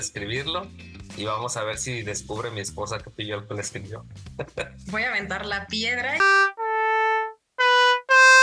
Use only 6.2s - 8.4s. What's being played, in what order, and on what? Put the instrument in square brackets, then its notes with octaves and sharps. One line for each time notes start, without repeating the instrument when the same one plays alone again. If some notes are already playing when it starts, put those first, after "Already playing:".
Already playing: [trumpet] G4
A4
B4
C5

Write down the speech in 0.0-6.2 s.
escribirlo y vamos a ver si descubre mi esposa que pilló el que le escribió. Voy a aventar la piedra